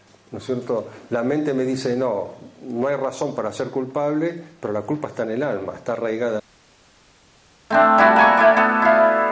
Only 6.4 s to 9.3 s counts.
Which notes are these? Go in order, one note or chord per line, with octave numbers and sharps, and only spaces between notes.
A3 C4 D4
G3 E4 F#4 A5
A#3 G#5 C#6
A3 E4 D5
B3 A4
E4 F5